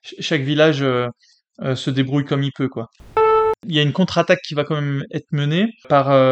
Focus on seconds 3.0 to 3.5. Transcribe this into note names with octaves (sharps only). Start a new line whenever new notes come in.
A4